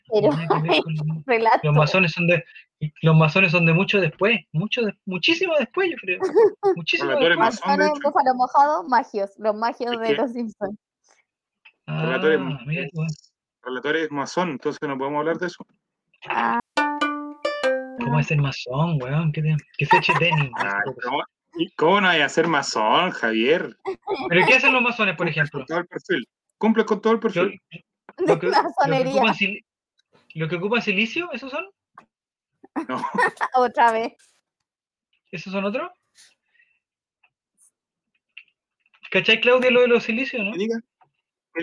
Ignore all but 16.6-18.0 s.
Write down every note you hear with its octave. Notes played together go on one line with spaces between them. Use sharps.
D4
D4
D5
C4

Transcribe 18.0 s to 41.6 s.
¿Cómo es el masón, weón? Que se eche denim. Ay, ¿cómo, y ¿Cómo no hay a ser masón, Javier? ¿Pero qué hacen los masones, por ejemplo? Con todo el perfil. Cumple con todo el perfil. de lo que, lo que masonería. ocupan, sil- lo que ocupan silicio, ¿esos son? No. Otra vez. ¿Esos son otros? ¿Cachai, Claudia, lo de los silicios, no? Diga, que